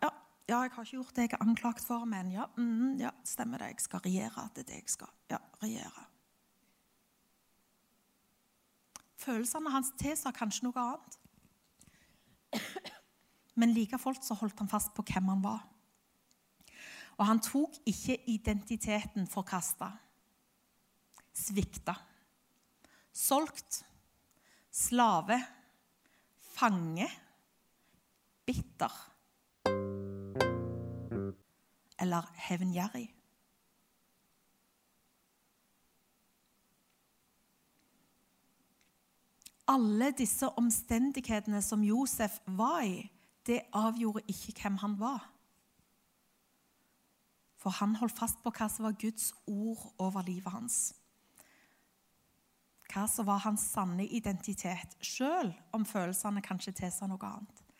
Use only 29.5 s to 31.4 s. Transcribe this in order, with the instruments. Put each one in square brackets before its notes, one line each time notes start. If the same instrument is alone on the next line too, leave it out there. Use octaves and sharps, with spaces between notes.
[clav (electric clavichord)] G2 [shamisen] C5
[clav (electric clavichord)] C3
[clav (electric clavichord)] F2 A#2 [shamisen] C5
[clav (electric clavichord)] A#2
G2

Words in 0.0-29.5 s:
Ja, ja, jeg har ikke gjort det jeg er anklagt for, men ja, mm, ja, stemmer det. Jeg skal regjere. Det er det jeg skal. Ja, regjere. Følelsene hans tilsa kanskje noe annet. Men like fullt så holdt han fast på hvem han var. Og han tok ikke identiteten forkasta, svikta, solgt, slave, fange, bitter